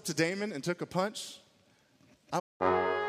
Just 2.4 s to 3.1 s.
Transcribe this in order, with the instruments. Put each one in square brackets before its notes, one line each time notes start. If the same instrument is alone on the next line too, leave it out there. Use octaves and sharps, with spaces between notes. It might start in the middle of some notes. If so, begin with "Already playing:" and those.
[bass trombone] F#2 [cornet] G#4